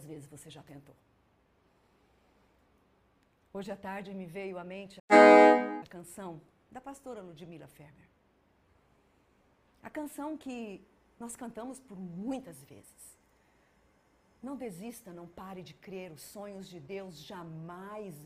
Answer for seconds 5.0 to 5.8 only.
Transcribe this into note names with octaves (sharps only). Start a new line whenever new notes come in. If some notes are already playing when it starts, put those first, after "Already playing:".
G#3 B3 D#4